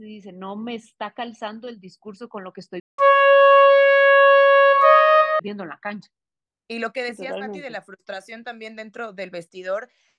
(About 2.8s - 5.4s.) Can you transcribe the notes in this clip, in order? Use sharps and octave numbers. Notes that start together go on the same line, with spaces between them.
C#5
D#5